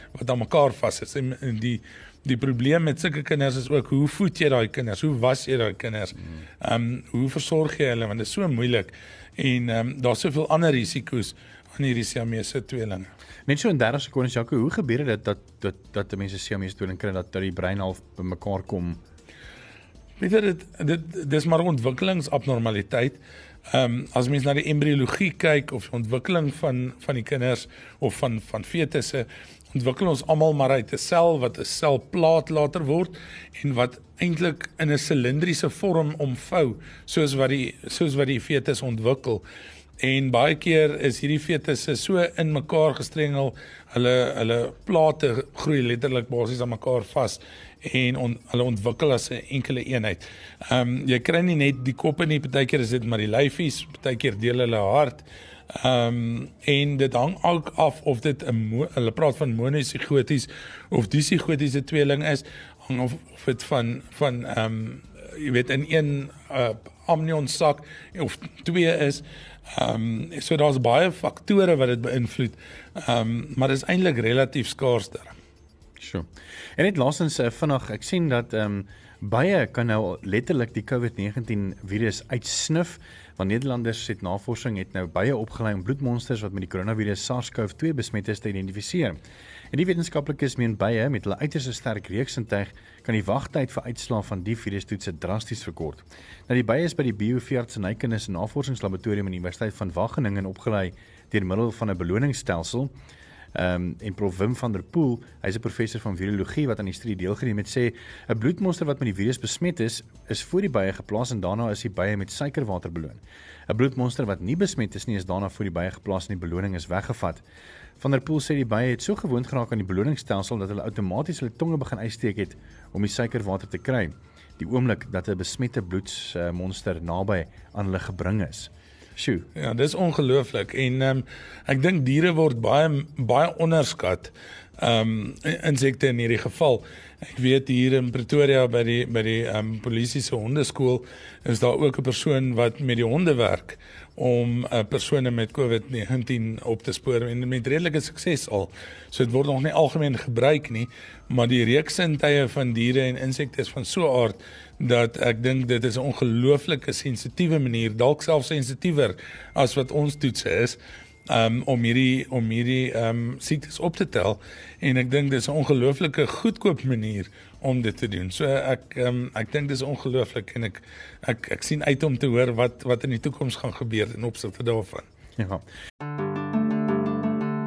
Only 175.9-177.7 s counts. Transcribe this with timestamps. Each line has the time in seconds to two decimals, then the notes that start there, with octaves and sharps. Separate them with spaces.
176.00 D3
176.18 G2
176.36 D4
176.53 A3
176.70 D3
176.88 G2
177.06 D4
177.23 A3
177.41 D3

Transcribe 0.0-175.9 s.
wat aan mekaar vas is. En, en die die probleem met sulke kinders is ook hoe voed jy daai kinders? Hoe was jy daai kinders? Ehm um, hoe versorg jy hulle want dit is so moeilik en ehm um, daar's soveel ander risiko's aan hierdie siamese tweelinge. Net so in 30 sekondes Jaco, hoe gebeur dit dat dat dat dat die mense mense tweeling kry dat dat die brein half bymekaar kom? Weet jy dit dit dis maar ontwikkelingsabnormaliteit. Ehm um, as mens na die embriologie kyk of die ontwikkeling van van die kinders of van van fetusse, ontwikkel ons almal maar uit 'n sel wat 'n selplaat later word en wat eintlik in 'n silindriese vorm omvou soos wat die soos wat die fetus ontwikkel. En baie keer is hierdie fetusse so in mekaar gestrengel, hulle hulle plate groei letterlik basies aan mekaar vas en on, hulle ontwikkel as 'n enkele eenheid. Ehm um, jy kry nie net die koppe nie, partykeer is dit maar die lyfies, partykeer deel hulle hart. Ehm um, en dit hang ook af of dit 'n hulle praat van monosigoties of disigotiese tweeling is, hang of, of dit van van ehm um, jy weet in een uh, amnion sak of twee is. Ehm um, so daar's baie faktore wat dit beïnvloed. Ehm um, maar dit is eintlik relatief skaars daar. Sjoe. En net laasens uh, vinnig, ek sien dat ehm um, baie kan nou letterlik die COVID-19 virus uitsnif. Want Nederlanders het navorsing het nou baie opgelei om bloedmonsters wat met die koronavirus SARS-CoV-2 besmet is te identifiseer. En die wetenskaplikes meen baie met hulle uiters sterk reeksintuig kan die wagtyd vir uitslae van die virustoetse drasties verkort. Nou die baie is by die Bioveeartsenykundige Navorsingslaboratorium aan die Universiteit van Wageningen opgelei deur middel van 'n beloningsstelsel Ehm um, en Prof Wim van der Poel, hy's 'n professor van virologie wat aan die studie deelgeneem het, sê 'n bloedmonster wat met die virus besmet is, is voor die bye geplaas en daarna is die bye met suikerwater beloon. 'n Bloedmonster wat nie besmet is nie, is daarna voor die bye geplaas en die beloning is weggevat. Van der Poel sê die bye het so gewoond geraak aan die beloningsstelsel dat hulle outomaties hulle tonge begin uitsteek het om die suikerwater te kry. Die oomblik dat 'n besmette bloedsmonster naby aan hulle gebring is. Sjoe. Ja, dis ongelooflik en ehm um, ek dink diere word baie baie onderskat. Ehm um, insekte in hierdie geval. Ek weet hier in Pretoria by die by die ehm um, polisie se hondeskool is daar ook 'n persoon wat met die honde werk om uh, persone met COVID-19 op te spoor en met redelike sukses al. So dit word nog nie algemeen gebruik nie, maar die reeksintuie van diere en insekte is van so 'n aard dat ek dink dit is 'n ongelooflike sensitiewe manier, dalk selfs sensitiewer as wat ons toetse is um, om hierdie om hierdie um, siektes op te tel en ek dink dis 'n ongelooflike goedkoop manier om dit te doen. So ek um, ek dink dis ongelooflik en ek, ek ek sien uit om te hoor wat wat in die toekoms gaan gebeur in opsigte daarvan. Ja.